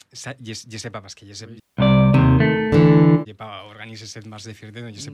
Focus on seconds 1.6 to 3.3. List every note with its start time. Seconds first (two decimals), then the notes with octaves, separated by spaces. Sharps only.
1.78 C2 C3 D5
2.14 D#2 C3 D#3
2.40 A3
2.72 D3 E3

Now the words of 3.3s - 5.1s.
n'ai pas organisé cette marche de fierté, donc je ne sais Mm.